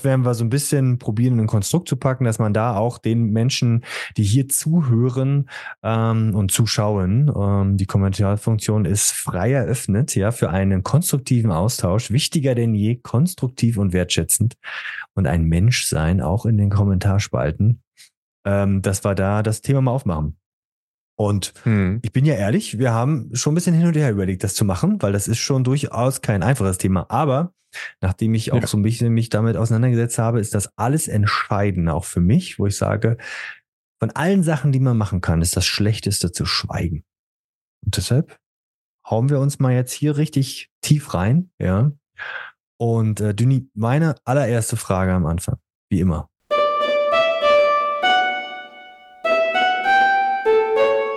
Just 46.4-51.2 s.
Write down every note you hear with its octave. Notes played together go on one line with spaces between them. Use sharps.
D5
D5
E5
D5
F#5
E5
F#5
G5
A4
C#5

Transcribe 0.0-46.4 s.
werden wir so ein bisschen probieren, in ein Konstrukt zu packen, dass man da auch den Menschen, die hier zuhören ähm, und zuschauen, ähm, die Kommentarfunktion ist frei eröffnet, ja, für einen konstruktiven Austausch, wichtiger denn je, konstruktiv und wertschätzend und ein Mensch sein, auch in den Kommentarspalten, ähm, dass wir da das Thema mal aufmachen. Und hm. ich bin ja ehrlich, wir haben schon ein bisschen hin und her überlegt, das zu machen, weil das ist schon durchaus kein einfaches Thema. Aber nachdem ich auch ja. so ein bisschen mich damit auseinandergesetzt habe, ist das alles entscheidend, auch für mich, wo ich sage, von allen Sachen, die man machen kann, ist das Schlechteste zu schweigen. Und deshalb hauen wir uns mal jetzt hier richtig tief rein, ja. Und äh, Düni, meine allererste Frage am Anfang, wie immer.